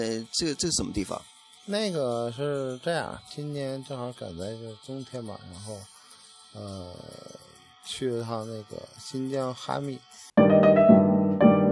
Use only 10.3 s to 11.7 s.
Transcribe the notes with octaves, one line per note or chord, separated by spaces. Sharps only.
G2 D#3 G3 D5
D#5
D#5
E5
G2 D#3 G3
G2 D#3 G3 D5